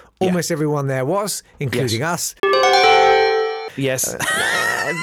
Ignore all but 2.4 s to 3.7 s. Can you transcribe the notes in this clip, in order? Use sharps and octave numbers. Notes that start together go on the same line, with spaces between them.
G4
C5
F#5
G5
A4